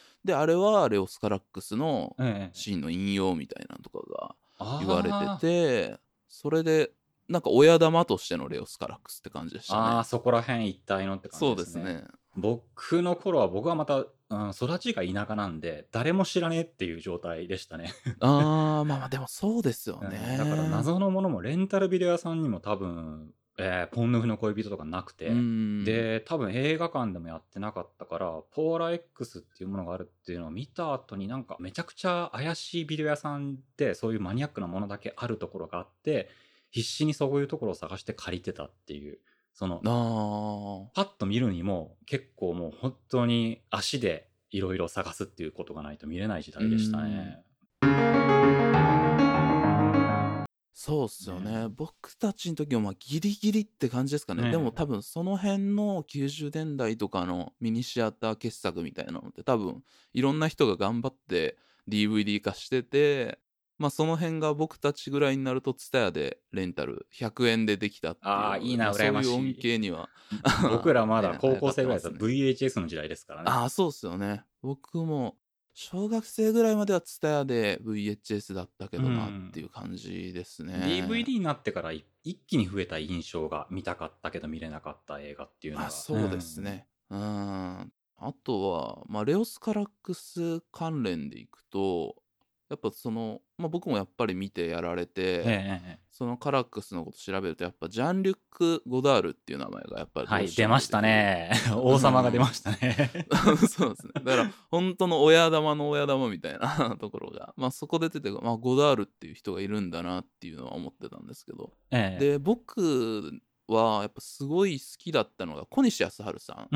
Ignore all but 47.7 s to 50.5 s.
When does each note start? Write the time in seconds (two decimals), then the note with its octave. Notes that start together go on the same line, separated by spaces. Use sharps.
47.82 C#3
47.98 A#3
48.14 C#4
48.29 G#4
48.43 C#3
48.59 A#3
48.74 D#2
48.89 D#3
49.03 A#3
49.18 C#4
49.34 D#2
49.49 D#3
49.63 G#2
49.79 D#3
49.94 C#4
50.09 G#2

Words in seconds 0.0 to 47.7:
で、あれはレオス・カラックスのええシーンの引用みたいなのとかが言われてて、それで、なんか親玉としてのレオス・カラックスって感じでしたああ、ね。そこら辺一体のって感そうでじですすね。ね。僕の頃は僕はまた、うん、育ちが田舎なんで、誰も知らねえっていう状態でしたね。あー、 まあまあでもそうですようんね。だから謎のものもレンタルビデオ屋さんにも多分、えーポンヌフの恋人とかなくて、うん、で、多分映画館でもやってなかったから、ポーラ X っていうものがあるっていうのを見た後になんかめちゃくちゃ怪しいビデオ屋さんでそういうマニアックなものだけあるところがあって、必死にそういうところを探して借りてたっていう、その、あパッと見るにも結構もう本当に足でいろいろ探すっていうことがないと見れない時代でしたね。